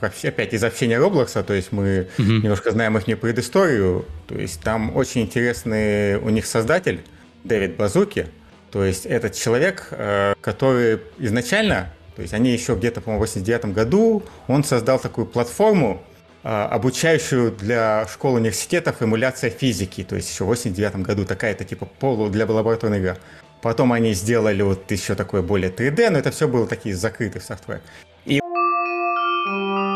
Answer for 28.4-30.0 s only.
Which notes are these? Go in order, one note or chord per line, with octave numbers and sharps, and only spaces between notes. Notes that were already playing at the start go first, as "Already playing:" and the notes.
Already playing: F4
D6
D#7
F6
G3 D#7
D#6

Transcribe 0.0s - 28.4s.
как опять из общения Роблокса, то есть мы угу. немножко знаем их предысторию, то есть там очень интересный у них создатель Дэвид Базуки, то есть этот человек, э, который изначально, то есть они еще где-то, по-моему, в 89 году, он создал такую платформу, а, обучающую для школ университетов эмуляция физики. То есть еще в 89 году такая-то типа полу для лабораторной игры. Потом они сделали вот еще такое более 3D, но это все было такие закрытые софтвер. И